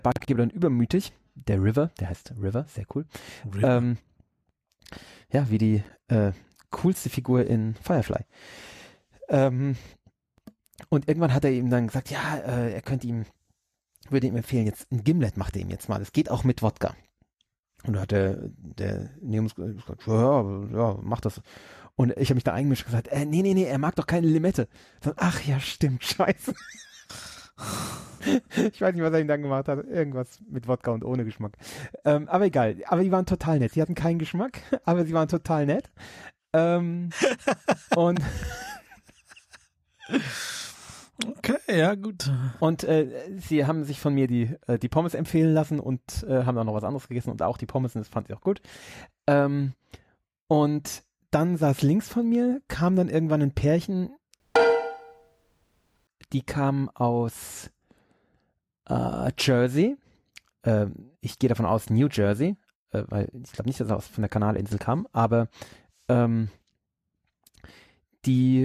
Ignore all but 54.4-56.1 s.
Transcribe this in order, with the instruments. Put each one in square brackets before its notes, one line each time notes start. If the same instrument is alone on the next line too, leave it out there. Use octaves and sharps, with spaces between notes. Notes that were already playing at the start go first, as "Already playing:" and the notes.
[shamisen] A#4 E5 G5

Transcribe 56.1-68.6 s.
die kam aus äh, Jersey. Äh, ich gehe davon aus, New Jersey, äh, weil ich glaube nicht, dass er aus von der Kanalinsel kam, aber ähm, die